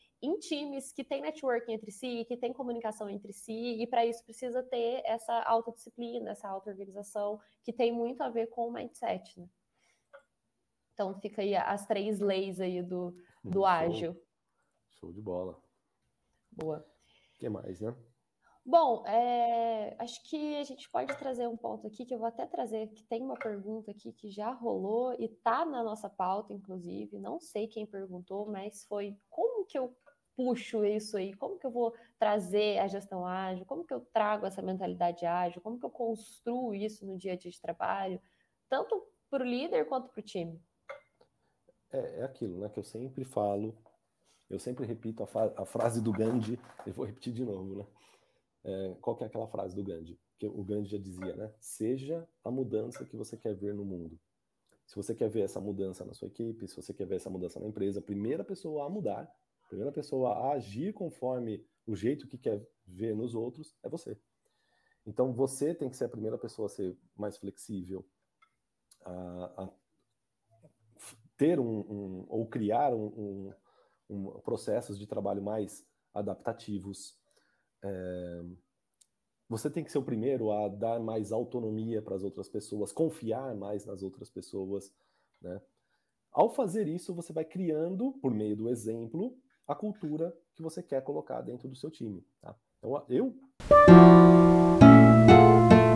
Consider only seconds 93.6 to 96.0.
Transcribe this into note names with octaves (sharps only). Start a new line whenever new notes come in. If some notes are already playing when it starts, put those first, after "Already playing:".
D5
F3 E4 F#4
A#2 A3 C#4 E5
F4 G#4 A4 F#5
A3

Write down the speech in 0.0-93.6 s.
em times que têm networking entre si, que têm comunicação entre si, e para isso precisa ter essa autodisciplina, essa auto-organização, que tem muito a ver com o mindset. Né? Então fica aí as três leis aí do, do Show. ágil. Show de bola. Boa. O que mais, né? Bom, é, acho que a gente pode trazer um ponto aqui que eu vou até trazer, que tem uma pergunta aqui que já rolou e tá na nossa pauta, inclusive. Não sei quem perguntou, mas foi como que eu puxo isso aí? Como que eu vou trazer a gestão ágil? Como que eu trago essa mentalidade ágil? Como que eu construo isso no dia a dia de trabalho? Tanto para o líder quanto para o time. É, é, aquilo, né? Que eu sempre falo, eu sempre repito a, a frase do Gandhi, eu vou repetir de novo, né? É, qual que é aquela frase do Gandhi? Que o Gandhi já dizia, né? Seja a mudança que você quer ver no mundo. Se você quer ver essa mudança na sua equipe, se você quer ver essa mudança na empresa, a primeira pessoa a mudar, a primeira pessoa a agir conforme o jeito que quer ver nos outros é você. Então você tem que ser a primeira pessoa a ser mais flexível, a, a ter um, um, ou criar um, um, processos de trabalho mais adaptativos, é, você tem que ser o primeiro a dar mais autonomia para as outras pessoas, confiar mais nas outras pessoas, né? Ao fazer isso, você vai criando, por meio do exemplo, a cultura que você quer colocar dentro do seu time. Tá? Então, eu,